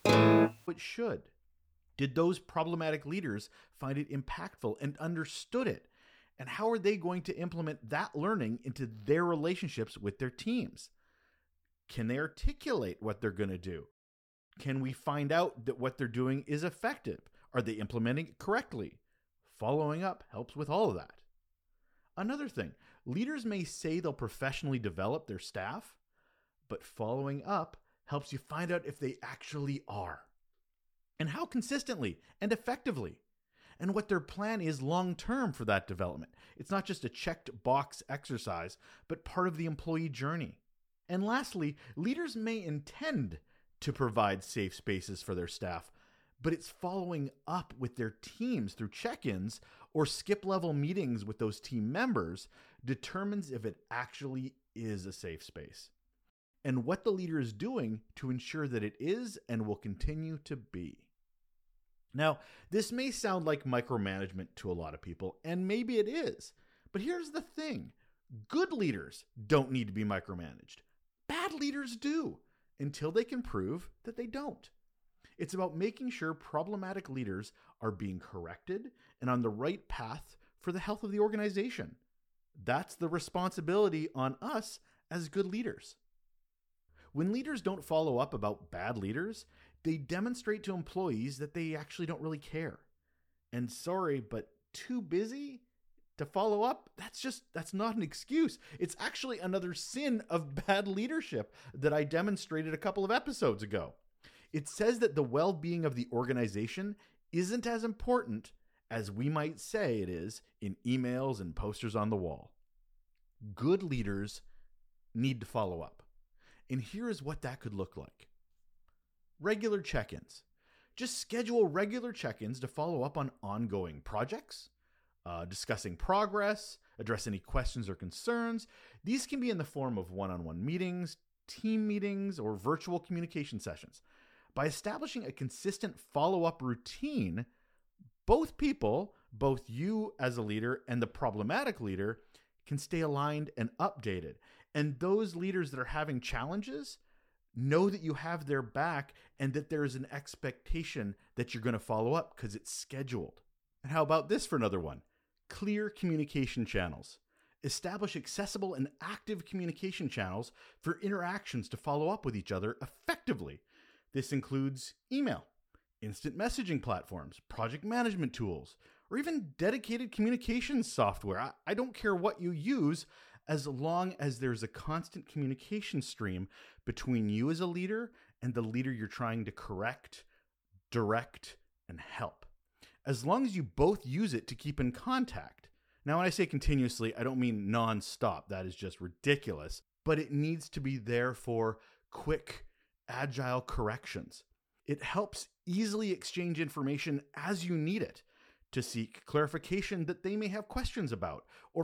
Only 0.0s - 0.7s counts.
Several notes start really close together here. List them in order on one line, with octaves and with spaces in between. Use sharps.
G#3 E3 A2